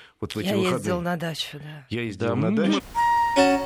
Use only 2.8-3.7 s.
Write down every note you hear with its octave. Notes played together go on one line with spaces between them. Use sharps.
A#5
C#4 F#4 A5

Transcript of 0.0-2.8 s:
Вот в эти Я выходные. ездил на дачу, да. Я ездил да, на дачу.